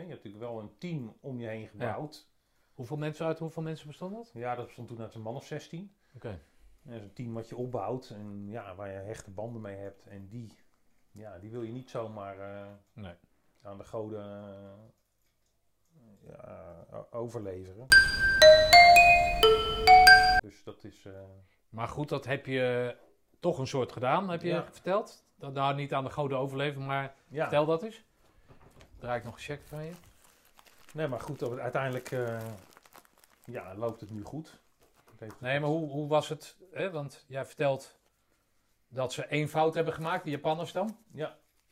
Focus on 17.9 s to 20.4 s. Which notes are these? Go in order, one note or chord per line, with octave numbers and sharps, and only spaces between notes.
G6
D#5
F5
D#7
A4
F#5
G6